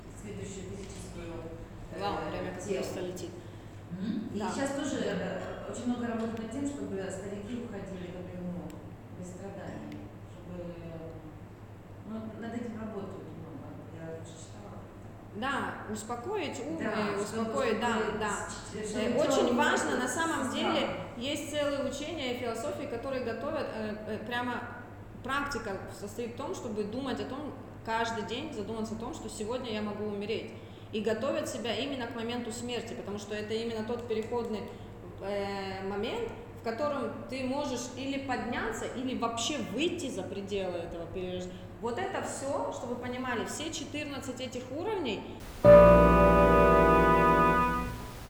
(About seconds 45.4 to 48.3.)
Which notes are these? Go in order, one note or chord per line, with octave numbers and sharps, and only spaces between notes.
A#1 G2 A#2 E3 B3 D5